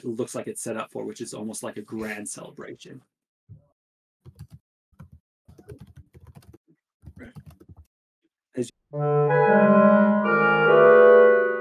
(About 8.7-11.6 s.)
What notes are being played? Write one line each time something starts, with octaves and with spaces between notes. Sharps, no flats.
D3
B4 G#5
G3 G#3
F2 D#3 A#4 G#5 D6 F6
G3 A3 F#4 G#4 B4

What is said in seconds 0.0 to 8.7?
looks like it's set up for which is almost like a grand celebration. As